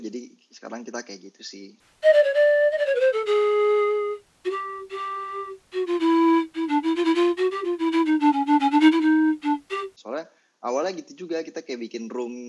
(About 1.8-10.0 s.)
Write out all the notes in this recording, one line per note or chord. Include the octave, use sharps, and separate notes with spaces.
D#5
D5
C#5
D5
D#5
D5
C#5
B4
C5
A4
G#4
F#4
G4
G4
F#4
F4
E4
E4
D4
E4
F4
E4
F4
F#4
G4
F4
E4
E4
D#4
D4
C#4
D4
C#4
D4
D#4
E4
D#4
D4
G4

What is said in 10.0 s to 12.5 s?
Soalnya awalnya gitu juga kita kayak bikin room